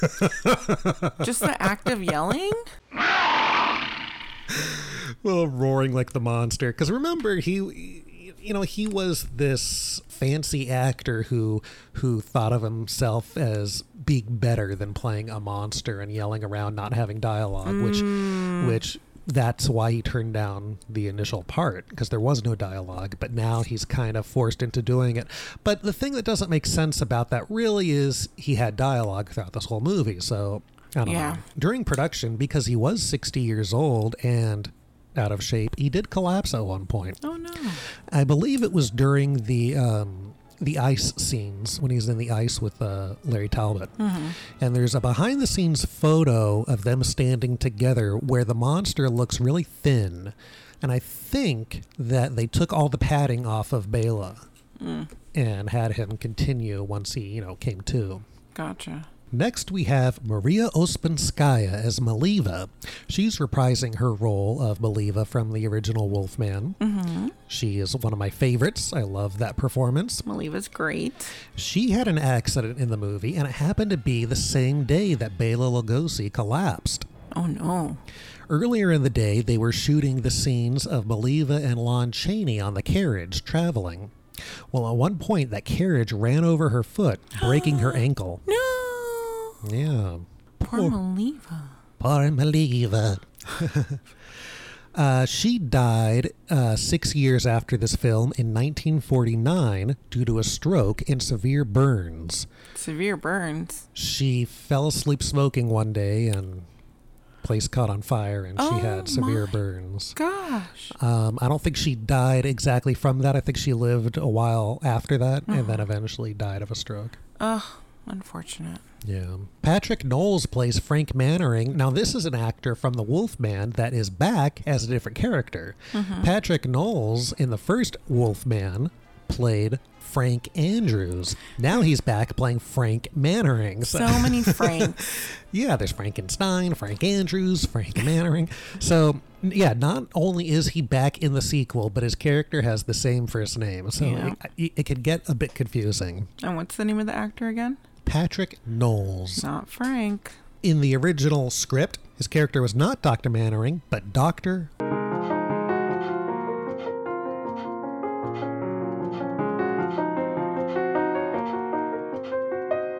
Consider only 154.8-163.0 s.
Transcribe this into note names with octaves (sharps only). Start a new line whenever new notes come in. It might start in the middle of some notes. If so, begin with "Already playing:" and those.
Already playing: C3 G#3 D#4 A#4
G#3
F3
D#4
G#3
F#4
F3
F4
A#3
A#4
C4
A#4
F4
C4
A#3
F4
C#4
G#4
A#2
C#4
F#3
A#2
F3
C#4
G#3
F#4
F3
D#4
C4
F3
C4
F#4
D#4
C#5
A#3
F#4
D#4
A#4
C4
C5
F#4
D#5